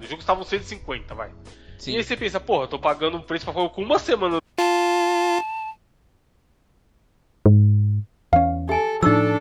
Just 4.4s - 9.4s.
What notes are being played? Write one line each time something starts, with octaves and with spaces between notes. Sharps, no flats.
F4 A5
G#2
E2 C#4 F5
G4 A4 G#5
A2 F3 D4 D#4 A4 C#6 E6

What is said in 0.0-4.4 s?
Os jogos estavam 150, vai. Sim. E aí você pensa, porra, eu tô pagando um preço pra jogo com uma semana